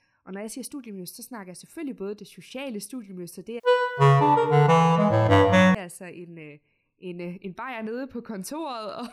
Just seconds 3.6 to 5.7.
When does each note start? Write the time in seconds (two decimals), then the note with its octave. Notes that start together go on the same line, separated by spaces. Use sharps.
3.66 B4
4.00 C#3
4.21 D4
4.37 A#4
4.50 D3
4.68 E3
4.98 G#3
5.11 A2
5.29 G2
5.51 F#3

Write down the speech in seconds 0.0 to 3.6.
Og når jeg siger studiemiljø, så snakker jeg selvfølgelig både det sociale studiemiljø, så det